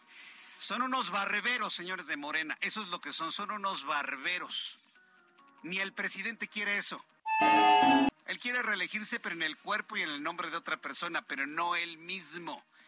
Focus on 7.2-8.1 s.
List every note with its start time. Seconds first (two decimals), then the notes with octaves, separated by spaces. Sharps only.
7.26 A5
7.41 D#4 C#5 D#5 F5
7.56 G#4 F#5
7.82 C4 C#4 E4 G#5